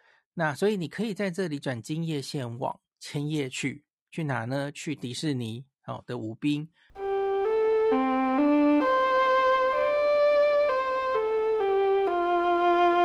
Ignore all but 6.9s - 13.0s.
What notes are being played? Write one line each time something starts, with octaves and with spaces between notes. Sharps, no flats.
G4
A4
C4
D4
C5
D5
C5
A4
G4
F4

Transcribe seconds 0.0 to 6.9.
那所以你可以在这里转京叶线往千叶去，去哪呢？去迪士尼哦的武滨，